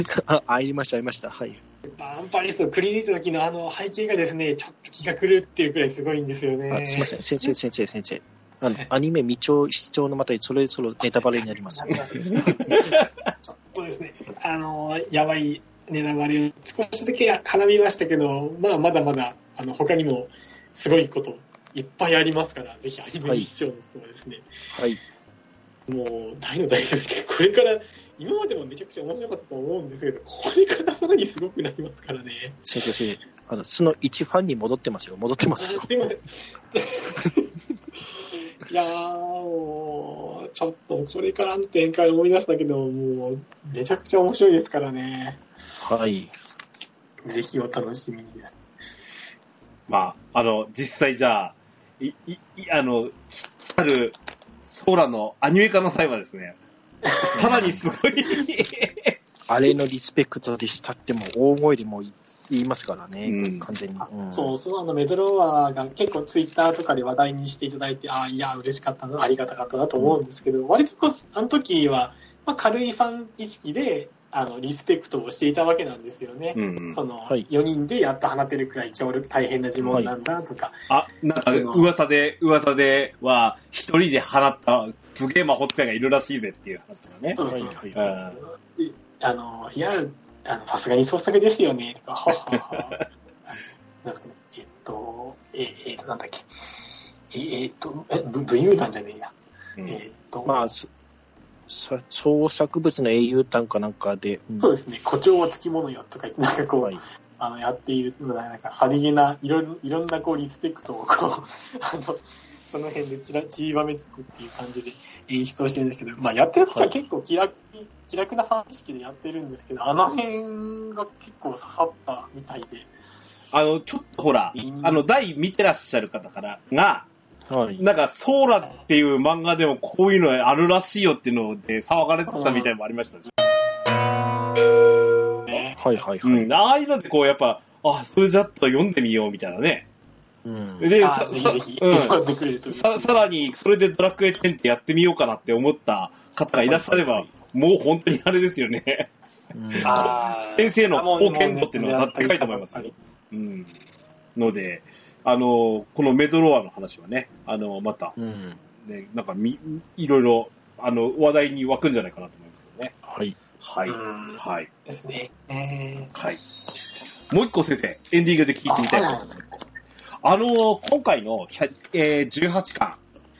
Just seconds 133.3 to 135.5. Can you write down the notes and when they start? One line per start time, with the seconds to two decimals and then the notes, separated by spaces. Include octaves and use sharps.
133.38 D#5
133.86 A#2 B3
134.56 A#4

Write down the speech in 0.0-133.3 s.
あ、ありました、ありました。はい。バンパレスをくり抜いた時のあの背景がですね、ちょっと気が狂ってるくらいすごいんですよね。あすいません、先生、先生、先生。あの、アニメ未聴、視聴のまたにそれぞれネタバレになります。ちょっとですね、あの、やばいネタバレを少しだけ絡みましたけど、まあ、まだまだ、あの、他にもすごいこといっぱいありますから、ぜひアニメ一視聴の人はですね、はい。もう大の大丈夫で、これから、今までもめちゃくちゃ面白かったと思うんですけど、これからさらにすごくなりますからね。先生、先生。あの、その一ファンに戻ってますよ。戻ってますよあ。すいやー、もう、ちょっとこれからの展開思い出したけど、もう、めちゃくちゃ面白いですからね。はい。ぜひお楽しみにです。まあ、あの、実際じゃあ、い、い、いあの、来たる、ソーラのアニメ化の際はですね、さらにすごい、あれのリスペクトでしたっても大声でもう言いますからね、うん。完全に。うん。そうそう、あの、メドロワーが結構ツイッターとかで話題にしていただいて、ああ、いや、嬉しかったな、ありがたかったなと思うんですけど、割とこう、あの時は、まあ、軽いファン意識で、あの、リスペクトをしていたわけなんですよね。うんその、はい。4人でやっと放てるくらい強力、大変な呪文なんだとか、あ、なんか噂で、噂では、一人で放った、すげえ魔法使いがいるらしいぜっていう話とかね。そうそうそうはいはい。であの、いや、あの、さすがに創作ですよね、とか、はっはっは。えっと、え、えっと、なんだっけ。え、えっと、え、ぶ武勇団じゃねえや。うんえっと、まあ、そさ創作物の英雄譚かなんかで、うんそうですね、誇張はつきものよとか言って、なんかこう、はいあの、やっている、なんか、さりげな、いろんいろんな、こう、リスペクトを、こう、あの、その辺でちら散りばめつつっていう感じで演出をしてるんですけど、まあ、やってる時は結構気楽に、気楽なファン意識でやってるんですけど、あの辺が結構刺さったみたいで、あの、ちょっとほらうん、あの、第見てらっしゃる方からが、はい。なんか、ソーラっていう漫画でもこういうのあるらしいよっていうので騒がれてたみたいのもありましたでしょ。